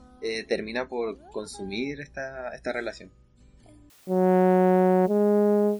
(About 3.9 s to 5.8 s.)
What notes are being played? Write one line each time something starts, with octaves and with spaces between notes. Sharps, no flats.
F#3
G#3